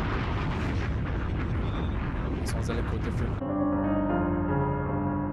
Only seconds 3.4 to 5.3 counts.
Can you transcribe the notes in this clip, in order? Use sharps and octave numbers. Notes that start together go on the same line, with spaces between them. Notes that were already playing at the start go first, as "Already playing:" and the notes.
Already playing: G1 F2 C#3 C4 C#4
D4
C#4
G1
D#4
F2 F4
C#3
G1